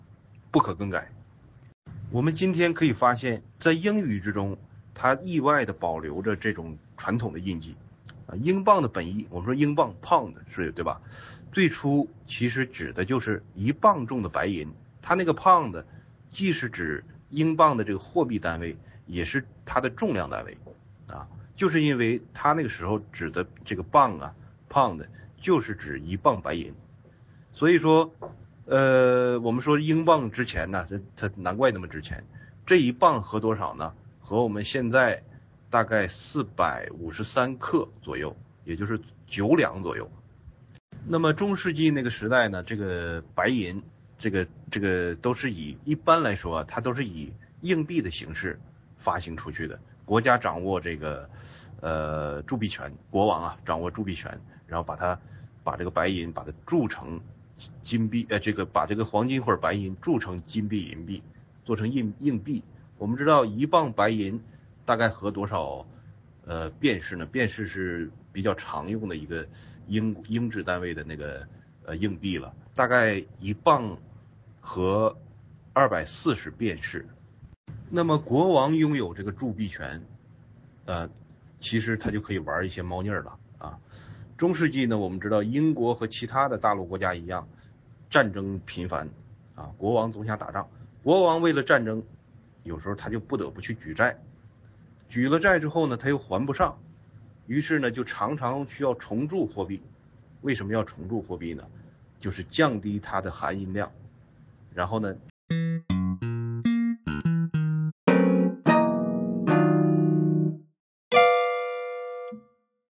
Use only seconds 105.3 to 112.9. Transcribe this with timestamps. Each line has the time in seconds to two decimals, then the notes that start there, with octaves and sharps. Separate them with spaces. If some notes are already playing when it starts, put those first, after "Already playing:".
105.50 E3
105.89 F#2
106.22 A#2
106.65 A#3
107.07 D2
107.25 E3
107.54 D#3
108.08 F#3 A3 C4 C#4 A#4 B4
108.66 B1 E2 E3 A#3 D#5 A#5
109.47 D#3 F#3 D4 F4
111.12 B4 D5 F5